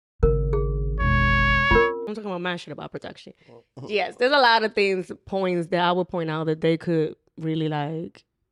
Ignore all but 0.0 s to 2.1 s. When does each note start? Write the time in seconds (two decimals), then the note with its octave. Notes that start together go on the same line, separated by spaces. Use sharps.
0.23 G#1 C#3 A#4
0.53 G#4
1.00 E1 D4 C#5
1.71 C4 C#4 F4 A#4